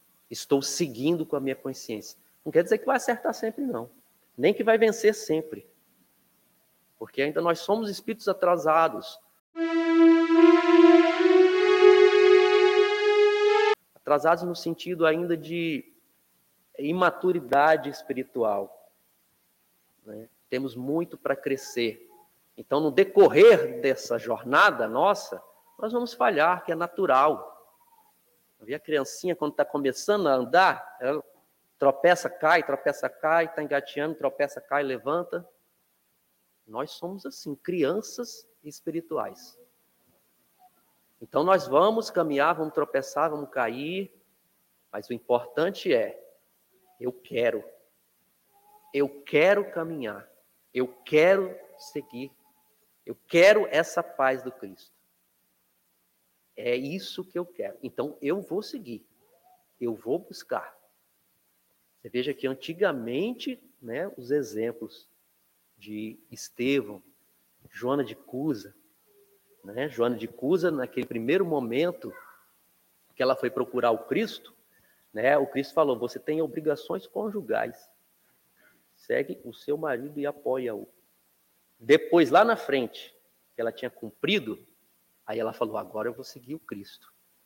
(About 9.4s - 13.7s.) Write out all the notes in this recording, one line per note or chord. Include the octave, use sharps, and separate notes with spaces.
E4
F4
F#4
G#4
A4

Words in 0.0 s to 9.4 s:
estou seguindo com a minha consciência. Não quer dizer que vai acertar sempre, não. Nem que vai vencer sempre. Porque ainda nós somos espíritos atrasados.